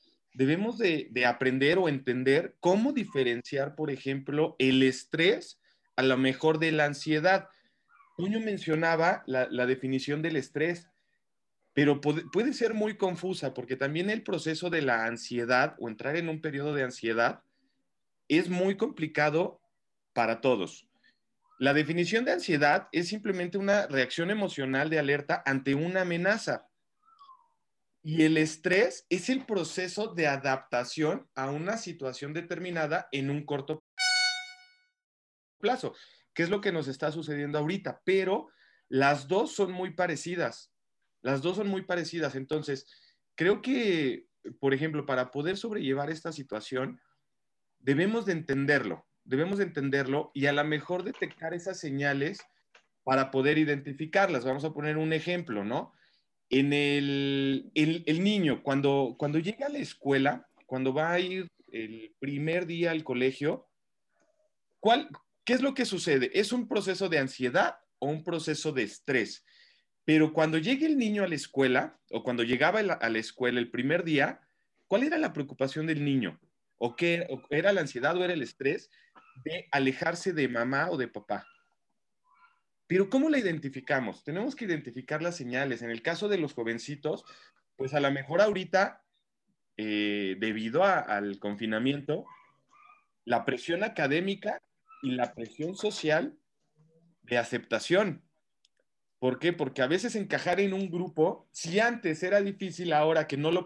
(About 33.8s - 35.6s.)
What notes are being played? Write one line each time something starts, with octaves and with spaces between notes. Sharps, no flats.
F#5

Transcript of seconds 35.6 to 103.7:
plazo, que es lo que nos está sucediendo ahorita. Pero las dos son muy parecidas. Las dos son muy parecidas. Entonces, creo que, por ejemplo, para poder sobrellevar esta situación, debemos de entenderlo debemos entenderlo y a lo mejor detectar esas señales para poder identificarlas. Vamos a poner un ejemplo, ¿no? En el, el, niño, cuando, cuando llega a la escuela, cuando va a ir el primer día al colegio, ¿cuál, ¿qué es lo que sucede? ¿Es un proceso de ansiedad o un proceso de estrés? Pero cuando llegue el niño a la escuela, o cuando llegaba a la escuela el primer día, ¿cuál era la preocupación del niño? ¿O qué era la ansiedad o era el estrés? De alejarse de mamá o de papá. Pero ¿cómo la identificamos? Tenemos que identificar las señales. En el caso de los jovencitos, pues a lo mejor ahorita, eh, debido al confinamiento, la presión académica y la presión social de aceptación. ¿Por qué? Porque a veces encajar en un grupo, si antes era difícil, ahora que no lo